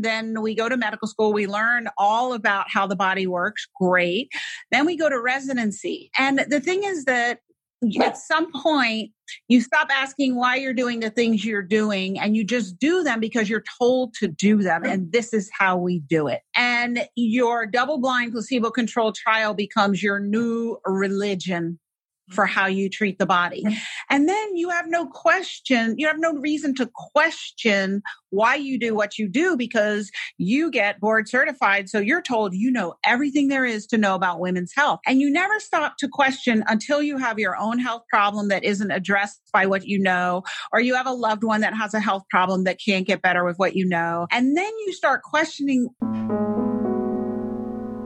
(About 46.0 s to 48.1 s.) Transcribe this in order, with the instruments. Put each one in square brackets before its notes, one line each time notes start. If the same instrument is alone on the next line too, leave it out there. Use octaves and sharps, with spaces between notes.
[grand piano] A2
G#3
B3
F#4
A2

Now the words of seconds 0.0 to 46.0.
then we go to medical school, we learn all about how the body works. Great. Then we go to residency. And the thing is that at some point, you stop asking why you're doing the things you're doing and you just do them because you're told to do them. And this is how we do it. And your double blind placebo controlled trial becomes your new religion for how you treat the body. Mm-hmm. And then you have no question, you have no reason to question why you do what you do because you get board certified. So you're told you know everything there is to know about women's health. And you never stop to question until you have your own health problem that isn't addressed by what you know, or you have a loved one that has a health problem that can't get better with what you know. And then you start questioning